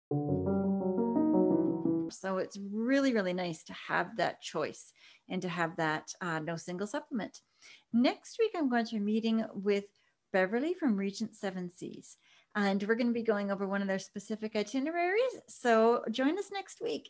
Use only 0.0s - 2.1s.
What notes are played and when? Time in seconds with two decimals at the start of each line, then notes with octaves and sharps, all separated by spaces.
0.11 D3
0.28 F#2
0.46 G3
0.64 G3
0.80 F#3
0.98 A#3
1.16 D#4
1.33 F#3
1.50 E3
1.68 E3
1.85 E3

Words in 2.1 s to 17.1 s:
So it's really, really nice to have that choice and to have that uh, no single supplement. Next week, I'm going to be meeting with Beverly from Regent Seven Seas, and we're going to be going over one of their specific itineraries. So join us next week.